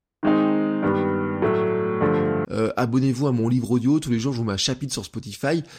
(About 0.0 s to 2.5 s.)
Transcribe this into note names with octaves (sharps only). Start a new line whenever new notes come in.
D#3 G#3 C4 D#4
G2 D#3 G3 B3
A2 F#3 A3
G2 D3 F3 A3